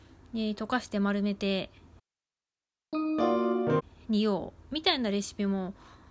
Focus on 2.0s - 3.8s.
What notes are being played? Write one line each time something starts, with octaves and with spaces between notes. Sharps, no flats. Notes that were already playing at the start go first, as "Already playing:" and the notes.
D#4 D#6
A#3 F4 F#4 D5
D#3 C4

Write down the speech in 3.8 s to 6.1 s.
煮よう、みたいなレシピも